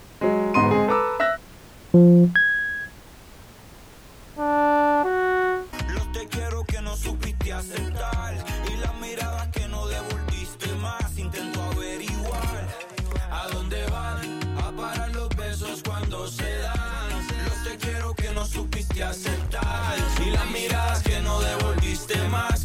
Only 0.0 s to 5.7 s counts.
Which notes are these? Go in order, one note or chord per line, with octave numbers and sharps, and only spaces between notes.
F#3 G#3
D1 G#2 B3 D#5 C6 D#7
G#3 C4 G#4
A4 B4 A#5 D6 E6
E5 E6 F#6 A#6
F3
G#6
D4
F#4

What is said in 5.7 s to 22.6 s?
Los te quiero que no supiste aceptar. Más.